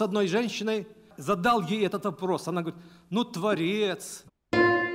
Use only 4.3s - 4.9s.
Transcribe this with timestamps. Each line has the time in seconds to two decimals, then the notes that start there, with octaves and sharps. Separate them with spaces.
4.53 F4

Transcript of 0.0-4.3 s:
одной женщиной, задал ей этот вопрос. Она говорит, ну, Творец.